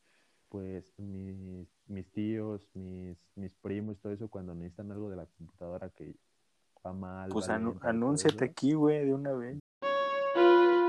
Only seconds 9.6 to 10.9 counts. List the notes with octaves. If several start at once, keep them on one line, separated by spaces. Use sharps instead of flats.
C#5
F4 B4